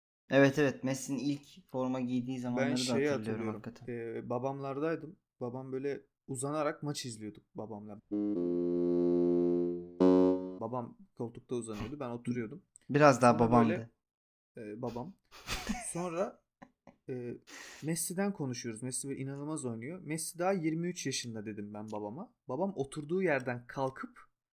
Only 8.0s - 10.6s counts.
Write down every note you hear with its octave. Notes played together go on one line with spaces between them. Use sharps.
G#2
F2
F#2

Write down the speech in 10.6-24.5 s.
Babam koltukta uzanıyordu. Ben oturuyordum. Biraz daha Sonra babamdı. böyle- Ee, babam. Sonra e, Messi'den konuşuyoruz. Messi böyle inanılmaz oynuyor. Messi daha 23 yaşında dedim ben babama. Babam oturduğu yerden kalkıp